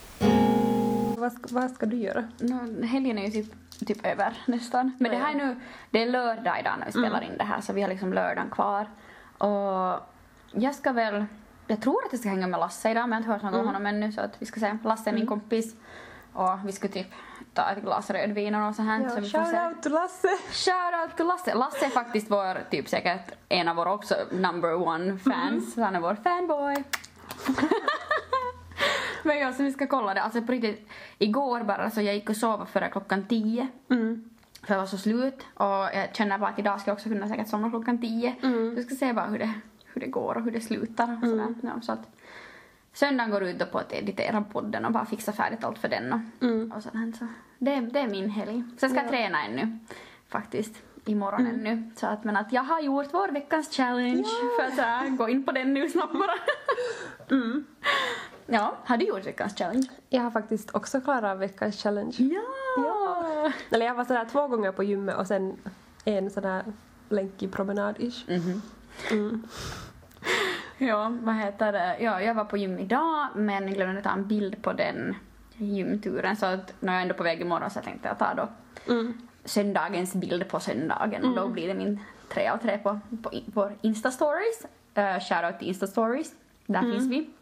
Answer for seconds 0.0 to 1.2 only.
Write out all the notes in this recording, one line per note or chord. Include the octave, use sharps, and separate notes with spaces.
B2 G#3 A#3 C4